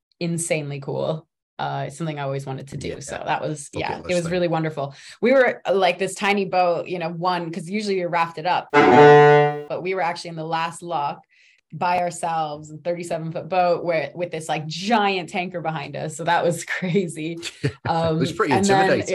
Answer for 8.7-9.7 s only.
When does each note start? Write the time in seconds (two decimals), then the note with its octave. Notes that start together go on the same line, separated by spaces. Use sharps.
8.74 D3
8.80 A2
8.85 F#2
8.91 B2
8.96 D3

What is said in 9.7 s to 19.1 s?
but we were actually in the last lock by ourselves, a 37 foot boat where with this like giant tanker behind us. So that was crazy. Um, it was pretty and then- intimidating.